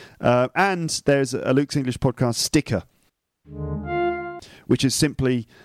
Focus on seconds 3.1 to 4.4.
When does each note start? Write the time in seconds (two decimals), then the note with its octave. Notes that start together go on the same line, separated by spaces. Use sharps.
3.47 D#2 D3 G#3
3.85 F4 F5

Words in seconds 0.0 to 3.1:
Uh, and there's a Luke's English Podcast sticker,